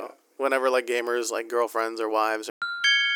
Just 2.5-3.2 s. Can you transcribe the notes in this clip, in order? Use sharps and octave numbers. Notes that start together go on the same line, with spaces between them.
F6
G#6 C#7 G7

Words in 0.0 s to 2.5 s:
know. whenever like gamers, like girlfriends or wives